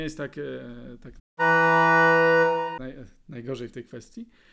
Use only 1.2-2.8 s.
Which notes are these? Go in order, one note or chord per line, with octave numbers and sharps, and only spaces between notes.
E3 B4 A#5